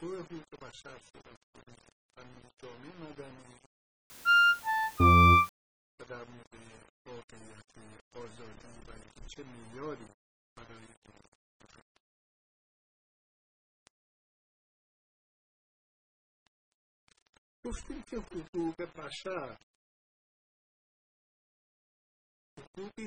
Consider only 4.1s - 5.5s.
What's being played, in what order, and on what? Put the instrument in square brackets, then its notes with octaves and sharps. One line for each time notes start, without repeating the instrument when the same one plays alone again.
[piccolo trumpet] F6
A5
[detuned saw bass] F2 [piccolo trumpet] D6